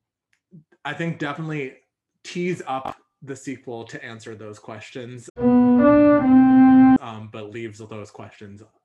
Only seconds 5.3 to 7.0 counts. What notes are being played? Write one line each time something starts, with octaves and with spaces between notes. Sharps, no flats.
B3
D4
C4